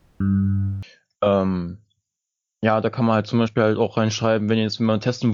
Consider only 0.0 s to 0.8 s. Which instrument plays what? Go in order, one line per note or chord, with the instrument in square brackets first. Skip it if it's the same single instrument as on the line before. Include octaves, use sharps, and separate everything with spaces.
[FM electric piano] G2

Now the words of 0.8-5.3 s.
Ähm, ja, da kann man halt zum Beispiel halt auch reinschreiben, wenn ihr jetzt mal testen